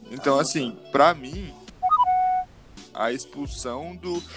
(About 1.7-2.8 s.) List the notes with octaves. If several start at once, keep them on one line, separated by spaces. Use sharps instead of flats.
F#5
D#6
B5
F#5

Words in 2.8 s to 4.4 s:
a expulsão do.